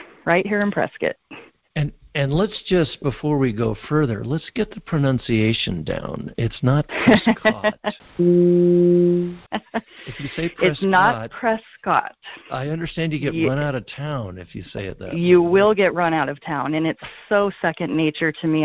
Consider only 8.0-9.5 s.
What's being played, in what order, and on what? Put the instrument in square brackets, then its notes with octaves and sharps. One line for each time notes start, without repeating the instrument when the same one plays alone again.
[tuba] F3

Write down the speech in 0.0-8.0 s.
right here in Prescott. And and let's just before we go further, let's get the pronunciation down. It's not Prescott.